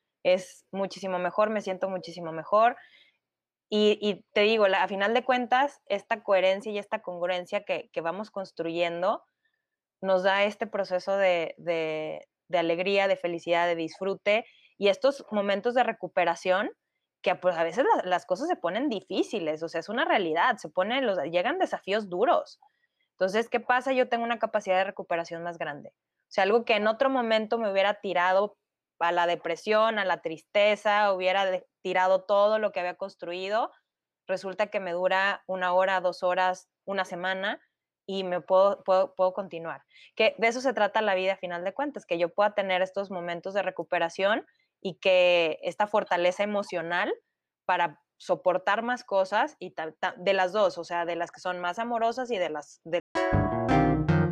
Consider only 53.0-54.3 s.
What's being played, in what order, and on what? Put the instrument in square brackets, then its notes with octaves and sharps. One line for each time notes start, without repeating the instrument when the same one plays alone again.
[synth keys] E4 F#4 C#5
[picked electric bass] G#1 D2 G2
A#2
[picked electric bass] B1 D3 D#3 [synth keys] C4 F4 G4
[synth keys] F#2 D#3 [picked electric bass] F3